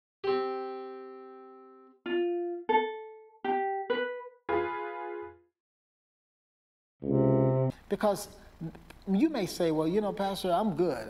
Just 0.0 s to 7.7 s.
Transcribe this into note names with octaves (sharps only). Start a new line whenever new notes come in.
C4 G4
F4
A4
G4
B4
F4 G#4 B4
C#2 C3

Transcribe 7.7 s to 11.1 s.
because you may say, well, you know, Pastor, I'm good.